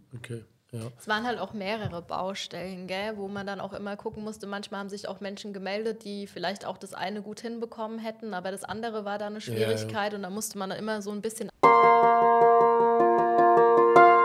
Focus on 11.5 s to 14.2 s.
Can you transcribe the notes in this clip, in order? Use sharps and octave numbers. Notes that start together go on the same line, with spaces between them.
A#3 C6
A#3
A#3
A#3
A#3
A#3
A#3
F4
A#3
F4
A#3
F4
F4 F5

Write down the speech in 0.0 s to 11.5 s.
Okay, ja. Es waren halt auch mehrere Baustellen, gell, wo man dann auch immer gucken musste. Manchmal haben sich auch Menschen gemeldet, die vielleicht auch das eine gut hinbekommen hätten, aber das andere war da eine Schwierigkeit und da musste man dann immer so ein bisschen